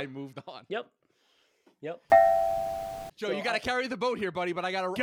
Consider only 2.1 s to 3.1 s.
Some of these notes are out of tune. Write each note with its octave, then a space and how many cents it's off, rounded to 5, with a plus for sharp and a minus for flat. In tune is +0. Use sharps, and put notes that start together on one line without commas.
E5 +30 G5 -25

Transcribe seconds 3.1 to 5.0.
Joe, so you got to carry the boat here, buddy. But I got to.